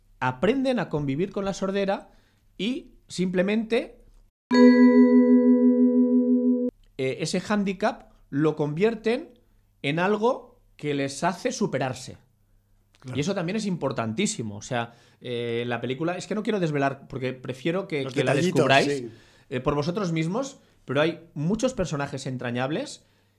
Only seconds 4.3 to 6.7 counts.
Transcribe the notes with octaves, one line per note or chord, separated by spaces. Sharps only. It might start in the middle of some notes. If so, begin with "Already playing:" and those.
B3 G#4 B4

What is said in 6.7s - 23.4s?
eh, ese hándicap lo convierten en algo que les hace superarse. Y eso también es importantísimo. O sea, eh, la película. Es que no quiero desvelar, porque prefiero que, la descubráis sí. eh, por vosotros mismos. Pero hay muchos personajes entrañables,